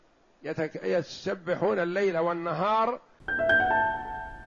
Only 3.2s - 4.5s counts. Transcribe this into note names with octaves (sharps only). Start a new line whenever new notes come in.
G6
E5
G6
F#5
A5